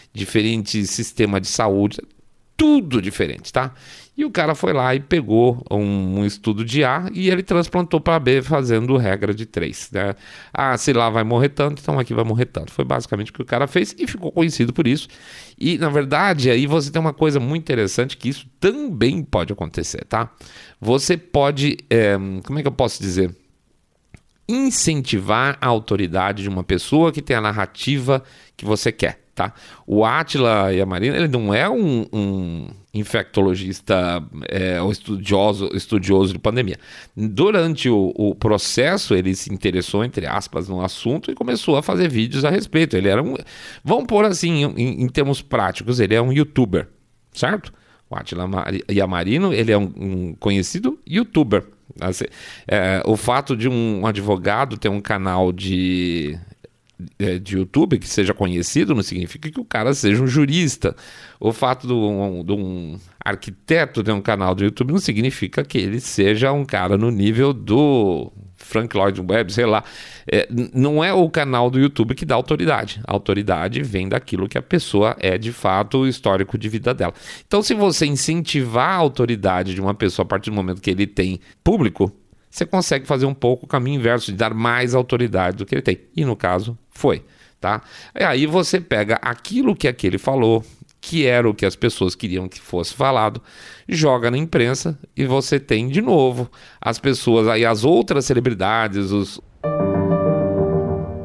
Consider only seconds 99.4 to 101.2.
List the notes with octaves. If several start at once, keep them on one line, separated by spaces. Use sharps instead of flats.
D#3 D5
G2
G2
G2 D5
D#3
G2
D#2
D#2
D#2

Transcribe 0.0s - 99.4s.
diferente sistema de saúde, tudo diferente, tá? E o cara foi lá e pegou um, um estudo de A e ele transplantou para B fazendo regra de 3. Né? Ah, se lá vai morrer tanto, então aqui vai morrer tanto. Foi basicamente o que o cara fez e ficou conhecido por isso. E na verdade, aí você tem uma coisa muito interessante que isso também pode acontecer, tá? Você pode, é, como é que eu posso dizer? Incentivar a autoridade de uma pessoa que tem a narrativa que você quer. Tá? O Atila e a Marina, ele não é um, um infectologista é, ou estudioso, estudioso de pandemia. Durante o, o, processo, ele se interessou, entre aspas, no assunto e começou a fazer vídeos a respeito. Ele era um. Vamos pôr assim, em, em termos práticos, ele é um youtuber, certo? O Atila Yamarino, ele é um, um conhecido youtuber. É, o fato de um advogado ter um canal de é, de YouTube que seja conhecido não significa que o cara seja um jurista. O fato de um, de um arquiteto ter um canal do YouTube não significa que ele seja um cara no nível do Frank Lloyd Webb, sei lá. É, não é o canal do YouTube que dá autoridade. A autoridade vem daquilo que a pessoa é de fato o histórico de vida dela. Então, se você incentivar a autoridade de uma pessoa a partir do momento que ele tem público, você consegue fazer um pouco o caminho inverso, de dar mais autoridade do que ele tem. E no caso, foi. Tá? E aí você pega aquilo que aquele falou, que era o que as pessoas queriam que fosse falado, joga na imprensa e você tem de novo as pessoas aí, as outras celebridades, os,